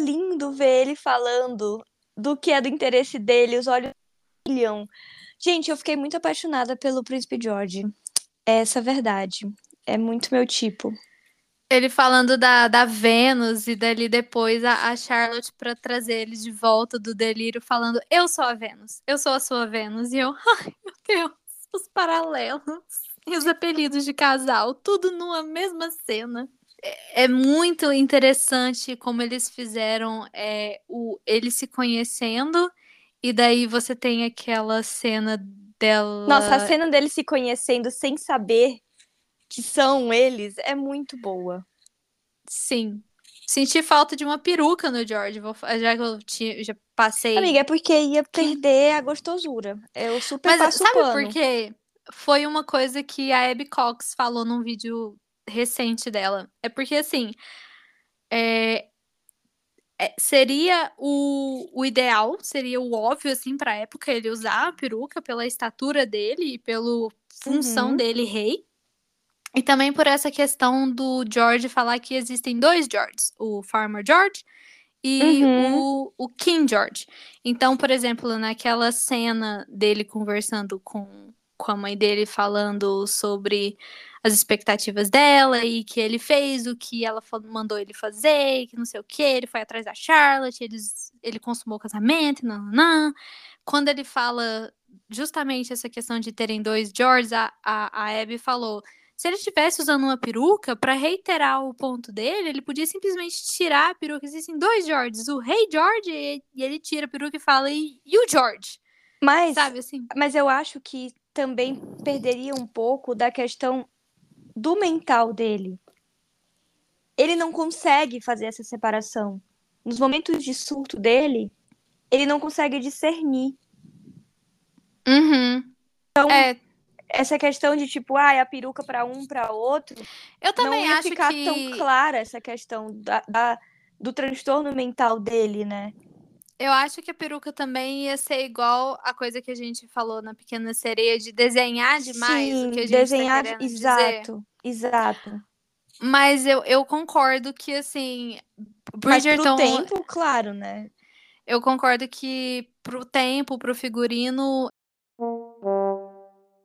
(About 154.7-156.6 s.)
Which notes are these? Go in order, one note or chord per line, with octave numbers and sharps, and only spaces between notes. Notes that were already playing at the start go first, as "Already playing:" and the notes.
A#3
G3